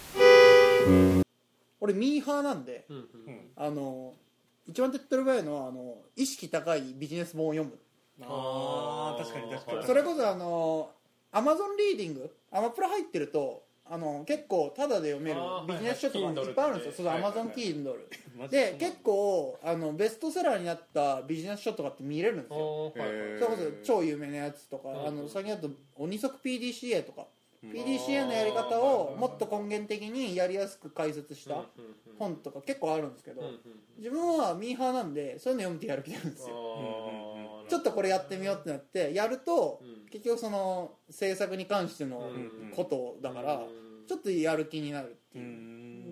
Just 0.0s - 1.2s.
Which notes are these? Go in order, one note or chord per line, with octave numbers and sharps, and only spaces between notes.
G4 G#4 B4
F#2